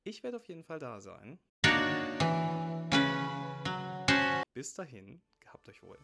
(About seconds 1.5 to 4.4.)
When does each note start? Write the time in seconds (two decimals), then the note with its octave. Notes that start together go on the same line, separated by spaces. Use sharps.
1.64 A#3 D4 D#4 F#4 C#5 D5
2.20 E3
2.92 C#3 C#4 B4
3.65 F#3
4.08 C#4 F#4 C5 A5